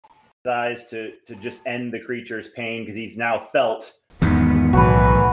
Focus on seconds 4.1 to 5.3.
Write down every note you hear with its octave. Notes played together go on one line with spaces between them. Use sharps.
E2 G#2 D#3 B3
B1 A2 D#3 E3 F#4 B4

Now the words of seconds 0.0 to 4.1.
eyes to to just end the creature's pain because he's now felt